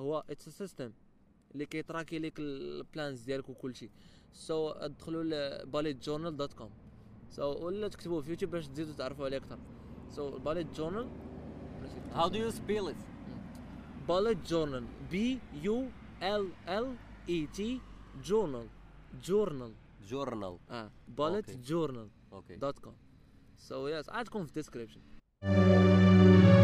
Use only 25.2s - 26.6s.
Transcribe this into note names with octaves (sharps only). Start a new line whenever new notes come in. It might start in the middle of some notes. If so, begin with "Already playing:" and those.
G2 F#3 D5
D5
A2 E3 C#5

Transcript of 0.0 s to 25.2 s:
هو it's system اللي كيتراكي لك ال plans ديالك وكل شيء. so ادخلوا ل Bullet Journal dot com so ولا تكتبوه في يوتيوب باش تزيدوا تعرفوا عليه أكثر. so Bullet Journal How do you spell it? Bullet Journal B U L L E T journal journal Journal. آه Bullet okay. Journal okay dot com so yes عادكم في ال description